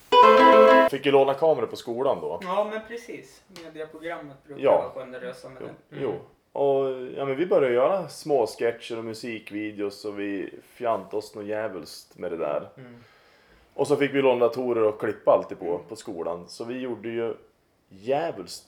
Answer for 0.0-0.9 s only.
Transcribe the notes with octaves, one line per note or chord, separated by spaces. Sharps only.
B4
A3 C5
C4 E4
A3
C4 E4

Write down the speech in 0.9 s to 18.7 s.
fick ju låna kameror på skolan då. Ja, men precis. Mediaprogrammet brukar Ja. vara generösa med det. Mm. jo. Och ja, men vi började göra små sketcher och musikvideos och vi fjantade oss något djävulskt med det där. Mm. Och så fick vi låna datorer och klippa alltid på, på skolan. Så vi gjorde ju djävulskt